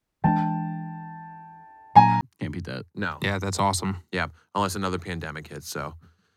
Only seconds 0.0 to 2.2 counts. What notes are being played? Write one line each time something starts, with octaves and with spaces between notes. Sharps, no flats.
E3 G#3 B3 D4 G5 A5
A#2 F#3 A#3 D4 G#5 A#5